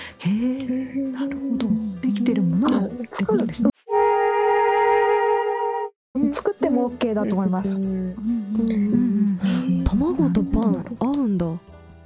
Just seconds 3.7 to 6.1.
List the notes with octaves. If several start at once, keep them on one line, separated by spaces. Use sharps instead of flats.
G#4 A#4 G5 A#5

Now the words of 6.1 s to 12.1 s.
うん。作っても OK だと思います。卵とパン合うんだ。